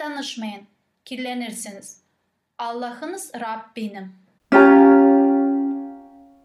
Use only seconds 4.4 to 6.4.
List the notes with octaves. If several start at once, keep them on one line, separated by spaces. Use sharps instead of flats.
C#4 F4 G4 A#5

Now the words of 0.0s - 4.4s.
danışmayın. Kirlenirsiniz. Allah'ınız Rabbim.